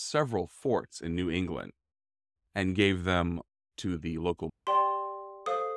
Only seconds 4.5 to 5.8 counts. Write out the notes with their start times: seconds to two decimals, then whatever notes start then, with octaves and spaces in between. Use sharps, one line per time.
4.67 G4 D5 G5 C6
5.46 A4 C5 F5 D#6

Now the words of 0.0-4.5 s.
several forts in New England and gave them to the local